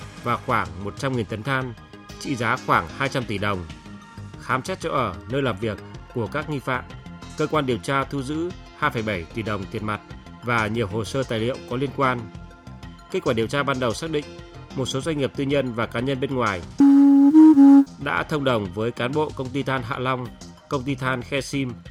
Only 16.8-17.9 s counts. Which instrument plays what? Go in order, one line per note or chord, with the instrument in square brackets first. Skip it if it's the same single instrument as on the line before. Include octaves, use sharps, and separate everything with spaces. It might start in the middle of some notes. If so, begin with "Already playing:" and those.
Already playing: [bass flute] C#4
D#4
C#4